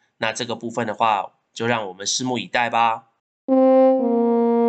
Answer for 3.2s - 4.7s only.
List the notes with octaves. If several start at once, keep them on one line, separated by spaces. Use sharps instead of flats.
C4
A#3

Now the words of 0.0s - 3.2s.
那这个部分的话，就让我们拭目以待吧。